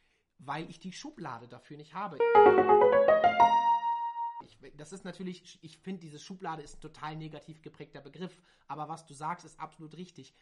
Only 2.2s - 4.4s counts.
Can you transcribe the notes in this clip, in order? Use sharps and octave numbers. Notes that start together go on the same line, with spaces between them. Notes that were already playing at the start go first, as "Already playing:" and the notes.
Already playing: A#4
G#4
F#4
F#4
G#4
B4
C#5
D#5
F5
A#5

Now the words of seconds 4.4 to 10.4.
Ich, das ist natürlich, ich finde, diese Schublade ist ein total negativ geprägter Begriff. Aber was du sagst, ist absolut richtig.